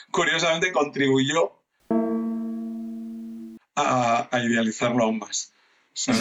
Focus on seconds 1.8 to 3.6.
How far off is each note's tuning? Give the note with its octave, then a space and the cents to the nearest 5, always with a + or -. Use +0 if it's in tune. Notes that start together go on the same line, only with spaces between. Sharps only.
A#3 -45 E4 +0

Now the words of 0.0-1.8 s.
curiosamente contribuyó